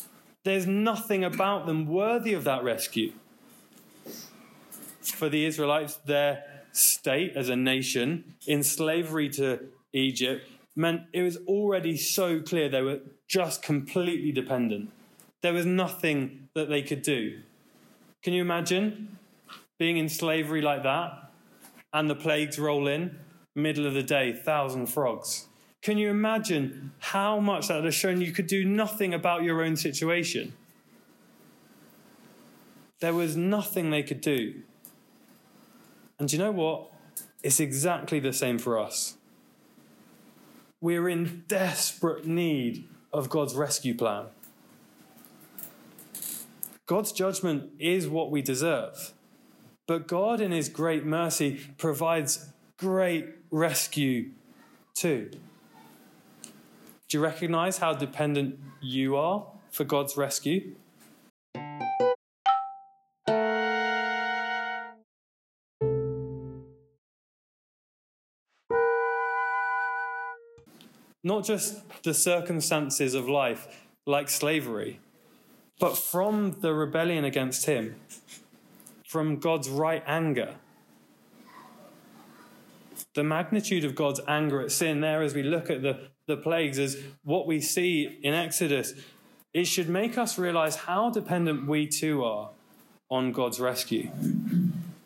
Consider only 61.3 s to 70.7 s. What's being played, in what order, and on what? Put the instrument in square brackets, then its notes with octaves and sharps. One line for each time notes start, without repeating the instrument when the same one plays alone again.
[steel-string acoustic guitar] D3
G5
B4
[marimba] G5 E6
[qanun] A3 [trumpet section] A#4 F5 F#5
[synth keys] C#2 C3 A4
[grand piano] A#4 [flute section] G5 B5 F#6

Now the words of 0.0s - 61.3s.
There's nothing about them worthy of that rescue. For the Israelites, their state as a nation in slavery to Egypt meant it was already so clear they were just completely dependent. There was nothing that they could do. Can you imagine being in slavery like that and the plagues roll in, middle of the day, thousand frogs? Can you imagine how much that have shown you could do nothing about your own situation? There was nothing they could do. And you know what? It's exactly the same for us. We're in desperate need of God's rescue plan. God's judgment is what we deserve. But God, in His great mercy, provides great rescue too. Do you recognize how dependent you are for God's rescue?